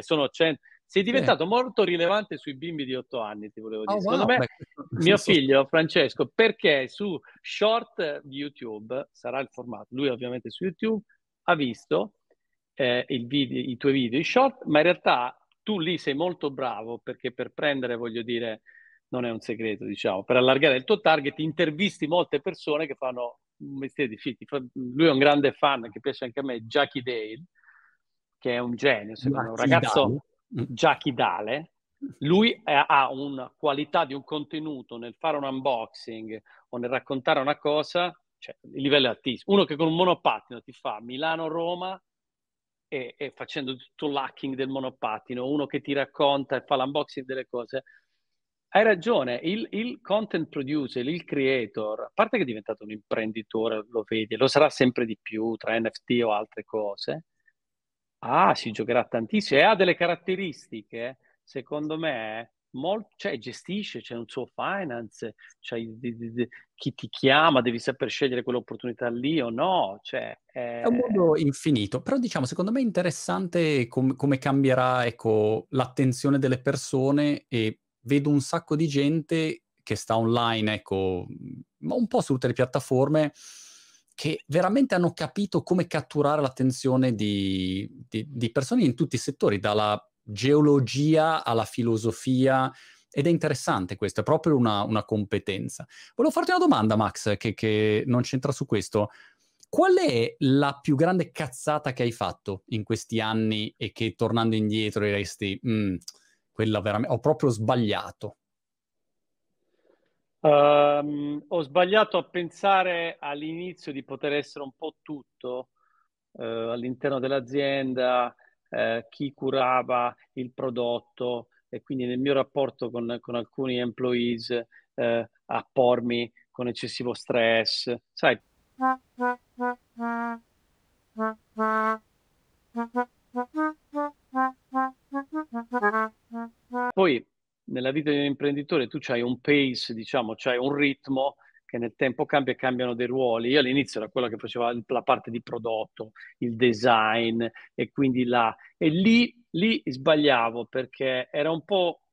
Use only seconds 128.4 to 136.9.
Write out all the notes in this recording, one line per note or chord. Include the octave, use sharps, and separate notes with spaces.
C4
B3
B3
A#3
A3
A3
A#3
B3
B3
D#4
D4
C4
C4
C#4
D#4
A#3
B3
G#3
A3
A#3
B3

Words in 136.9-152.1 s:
poi nella vita di un imprenditore tu hai un pace, diciamo, c'hai un ritmo che nel tempo cambia e cambiano dei ruoli. Io all'inizio era quello che faceva la parte di prodotto, il design e quindi là. E lì, lì sbagliavo perché era un po'